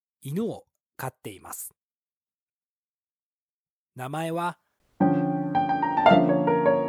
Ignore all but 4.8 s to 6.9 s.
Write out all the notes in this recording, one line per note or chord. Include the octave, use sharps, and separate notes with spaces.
D3 F3 C#4 G5
G5
G5
A#5
A5
F5
D3 F3 A#3 C#4 E5
C#5
A#4
C#5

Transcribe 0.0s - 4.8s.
犬を飼っています。名前は